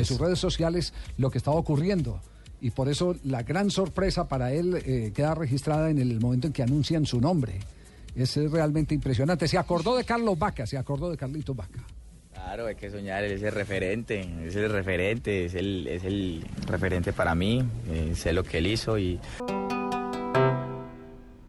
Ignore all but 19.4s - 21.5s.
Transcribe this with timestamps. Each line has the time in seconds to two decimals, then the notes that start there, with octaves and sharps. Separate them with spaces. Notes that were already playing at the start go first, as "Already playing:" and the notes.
Already playing: B3
19.48 G3
19.70 B3
19.92 B3
20.13 E4
20.35 C3 E4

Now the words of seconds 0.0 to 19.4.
de sus redes sociales lo que estaba ocurriendo. Y por eso la gran sorpresa para él eh, queda registrada en el momento en que anuncian su nombre. Es realmente impresionante. Se acordó de Carlos Vaca, se acordó de Carlito Vaca. Claro, hay que soñar, él es el referente, es el referente, es el, es el referente para mí, eh, sé lo que él hizo y,